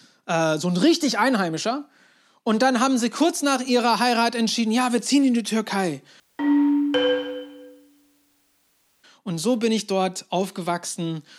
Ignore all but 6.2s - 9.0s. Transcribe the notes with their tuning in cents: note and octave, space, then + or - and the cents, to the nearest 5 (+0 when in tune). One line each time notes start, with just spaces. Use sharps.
D4 -35
B4 +25